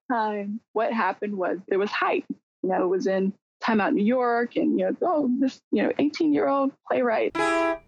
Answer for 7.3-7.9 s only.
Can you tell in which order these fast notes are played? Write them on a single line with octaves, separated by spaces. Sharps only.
E4 G#4 G4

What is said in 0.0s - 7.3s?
time, what happened was there was hype. You know, it was in Time Out in New York and, you know, oh, this, you know, 18 year old playwright.